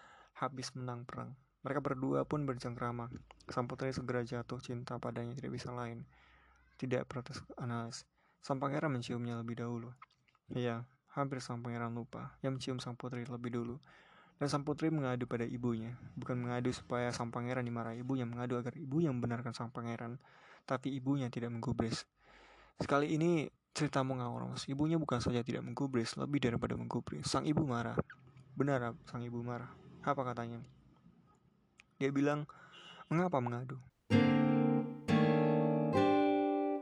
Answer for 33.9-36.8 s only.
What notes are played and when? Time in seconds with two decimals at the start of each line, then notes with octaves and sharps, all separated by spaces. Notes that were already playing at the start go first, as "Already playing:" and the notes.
34.10 D3 A#3 C4 A#4
35.08 D#3 A3 A#3 C#4 D4
35.93 D4 G4 C5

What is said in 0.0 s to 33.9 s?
habis menang perang. Mereka berdua pun bercengkrama. Sang putri segera jatuh cinta padanya tidak bisa lain. Tidak protes analis. Sang pangeran menciumnya lebih dahulu. Iya, hampir sang pangeran lupa. Yang mencium sang putri lebih dulu. Dan sang putri mengadu pada ibunya. Bukan mengadu supaya sang pangeran dimarahi ibunya, mengadu agar ibunya membenarkan sang pangeran. Tapi ibunya tidak menggubris. Sekali ini ceritamu ngawur mas. Ibunya bukan saja tidak menggubris, lebih daripada menggubris. Sang ibu marah. Benar, sang ibu marah. Apa katanya? Dia bilang, mengapa mengadu?